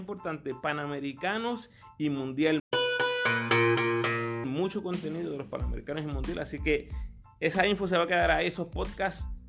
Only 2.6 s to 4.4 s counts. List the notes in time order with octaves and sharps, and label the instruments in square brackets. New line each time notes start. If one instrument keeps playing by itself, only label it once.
[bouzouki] B4
B4
A#2
A#2
A#2
A#2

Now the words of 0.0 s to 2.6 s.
importante, Panamericanos y Mundial,